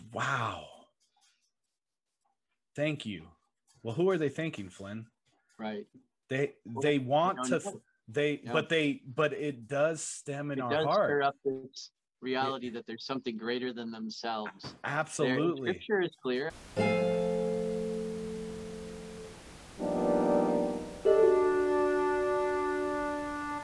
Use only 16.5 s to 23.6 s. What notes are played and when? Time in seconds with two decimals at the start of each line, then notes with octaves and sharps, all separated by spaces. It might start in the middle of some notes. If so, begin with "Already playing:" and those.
16.76 F3 A3 A4 F5 G#5
19.80 F3 G3 A#3 B3 D4 D#4
21.05 D4 G4 A4 D#5
21.23 F#4